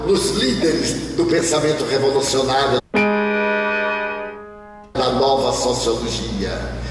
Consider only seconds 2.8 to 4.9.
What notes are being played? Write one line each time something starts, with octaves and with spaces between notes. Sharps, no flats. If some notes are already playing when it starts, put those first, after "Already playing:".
G2 G#3 G#4 B4 D#5 D7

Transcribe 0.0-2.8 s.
nos líderes do pensamento revolucionário